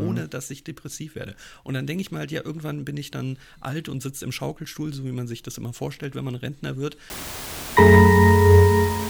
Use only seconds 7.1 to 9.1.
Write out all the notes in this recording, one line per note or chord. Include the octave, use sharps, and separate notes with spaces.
F#2 A3 G#4 A#5 B5 A#6